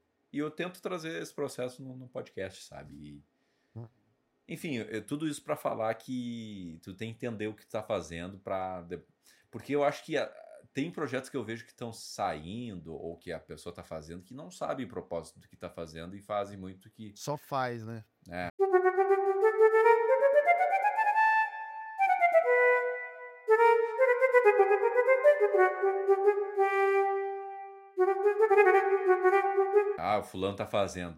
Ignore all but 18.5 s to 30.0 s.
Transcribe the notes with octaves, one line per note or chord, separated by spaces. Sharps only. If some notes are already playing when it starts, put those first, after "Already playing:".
G4
F#4
F#4
G4
G4
G4
A4
A4
A4
A#4
C5
C#5
D5
F5
F#5
G5
G#5
A5
G#5
A5
G5
F#5
F5
E5
B4
A4
A#4
C5
B4
C5
B4
G#4
G4
G#4
A#4
B4
C5
D5
G#4
G4
F#4
G4
G4
G#4
G4
F#4
G4
G#4
A4
G4
G#4
F#4
G4
G4
F#4
F#4
G4
G4
G#4